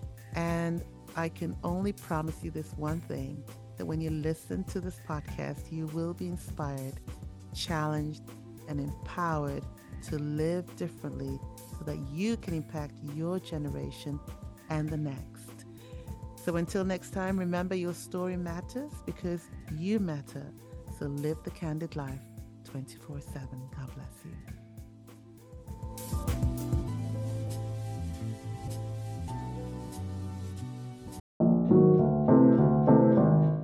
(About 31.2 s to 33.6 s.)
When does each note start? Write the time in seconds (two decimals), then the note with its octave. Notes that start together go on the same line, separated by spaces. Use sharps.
31.40 A#1
31.69 G#2 D#3 F#3
31.99 D2
32.28 C3 E3 A3 C4
32.58 D2
32.87 C3 E3 A3 C4
33.17 G#1